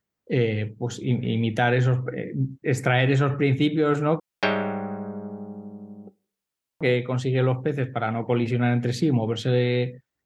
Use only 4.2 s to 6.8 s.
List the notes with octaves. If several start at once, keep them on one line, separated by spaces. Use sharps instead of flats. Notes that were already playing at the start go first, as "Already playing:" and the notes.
G#2 G3 G#3 C#5 E5 G5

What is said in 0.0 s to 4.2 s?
Eh, pues imitar esos, eh, extraer esos principios ¿no?